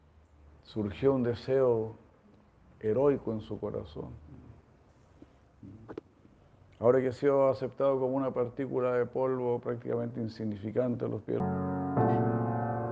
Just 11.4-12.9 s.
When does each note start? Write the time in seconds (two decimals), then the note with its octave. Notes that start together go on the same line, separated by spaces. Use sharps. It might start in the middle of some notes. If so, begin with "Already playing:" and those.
Already playing: F#2 C#3 F#3 A3
11.96 C2 A#2 F#3 A3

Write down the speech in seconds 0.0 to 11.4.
Surgió un deseo heroico en su corazón. Ahora que ha sido aceptado como una partícula de polvo prácticamente insignificante a los pies